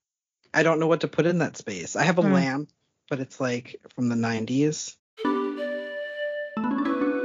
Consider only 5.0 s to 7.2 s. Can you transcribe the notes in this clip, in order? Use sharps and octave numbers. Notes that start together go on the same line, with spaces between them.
A4
B3 D4 G4
D5
A3
B3
C#4
D4
C#4 E4 B4
D4 F#4